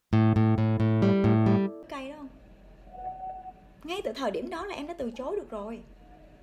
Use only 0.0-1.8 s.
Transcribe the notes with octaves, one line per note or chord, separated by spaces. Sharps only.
A2
A2
A2
A2
G3
A2
G3